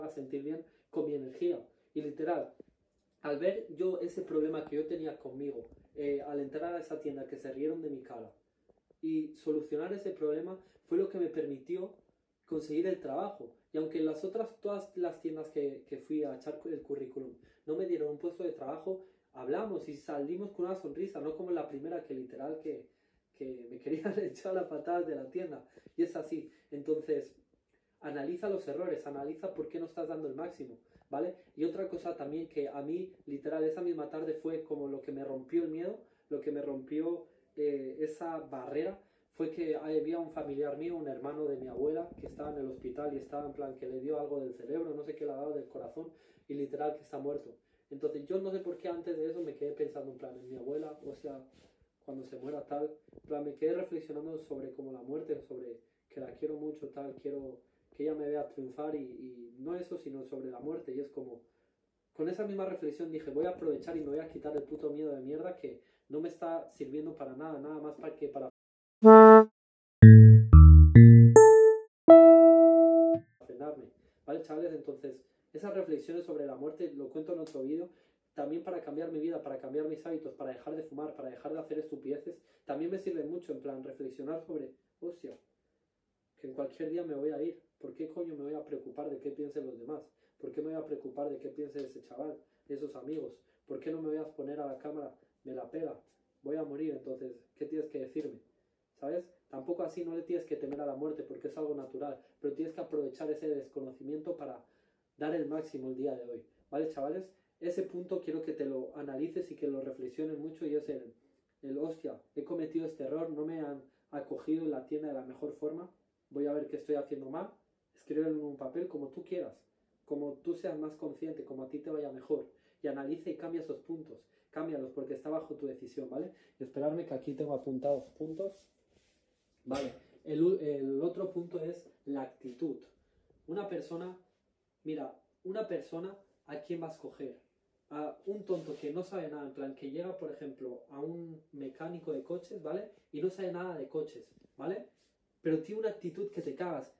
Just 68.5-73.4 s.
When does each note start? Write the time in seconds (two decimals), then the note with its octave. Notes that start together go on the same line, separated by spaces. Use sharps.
69.03 A3
70.02 A2
70.53 D#2
70.95 A#2
71.36 A4
72.08 E4 E5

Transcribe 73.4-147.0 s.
frenarme. ¿Vale, chavales? Entonces, esas reflexiones sobre la muerte lo cuento en otro vídeo. También para cambiar mi vida, para cambiar mis hábitos, para dejar de fumar, para dejar de hacer estupideces, también me sirve mucho, en plan, reflexionar sobre, hostia, que en cualquier día me voy a ir. ¿Por qué coño me voy a preocupar de qué piensen los demás? ¿Por qué me voy a preocupar de qué piense ese chaval, de esos amigos? ¿Por qué no me voy a poner a la cámara? Me la pela. Voy a morir, entonces, ¿qué tienes que decirme? ¿Sabes? Tampoco así no le tienes que temer a la muerte porque es algo natural, pero tienes que aprovechar ese desconocimiento para dar el máximo el día de hoy. ¿Vale, chavales? Ese punto quiero que te lo analices y que lo reflexiones mucho y es el, el hostia, he cometido este error, no me han acogido en la tienda de la mejor forma, voy a ver qué estoy haciendo mal, escríbelo en un papel como tú quieras, como tú seas más consciente, como a ti te vaya mejor, y analiza y cambia esos puntos, cámbialos porque está bajo tu decisión, ¿vale? Y esperarme que aquí tengo apuntados puntos. Vale, el, el otro punto es la actitud. Una persona, mira, una persona a quién va a escoger. A un tonto que no sabe nada, en plan, que llega, por ejemplo, a un mecánico de coches, ¿vale? Y no sabe nada de coches, ¿vale? Pero tiene una actitud que te cagas.